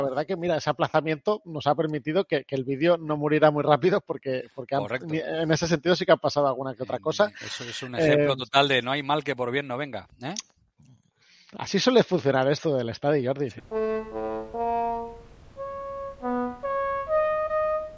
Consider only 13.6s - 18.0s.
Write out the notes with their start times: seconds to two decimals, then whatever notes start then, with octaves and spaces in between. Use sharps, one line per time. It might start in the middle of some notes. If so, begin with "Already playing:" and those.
13.71 A3
14.12 A2
14.54 A#3
15.59 C#5
16.23 B3
16.63 C#5
17.08 D#5
17.48 D#5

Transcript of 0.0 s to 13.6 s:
verdad que, mira, ese aplazamiento nos ha permitido que, que el vídeo no muriera muy rápido porque, porque han- en ese sentido sí que ha pasado alguna que otra cosa. Eso es un ejemplo Eh, total de no hay mal que por bien no venga. Así suele funcionar esto del estadio, Jordi, Sí.